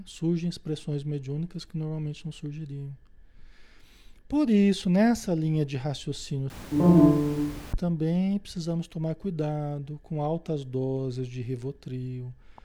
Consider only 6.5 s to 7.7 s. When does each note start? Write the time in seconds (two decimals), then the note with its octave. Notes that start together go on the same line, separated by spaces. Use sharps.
6.71 D3
6.80 F3
6.88 E3
6.97 D3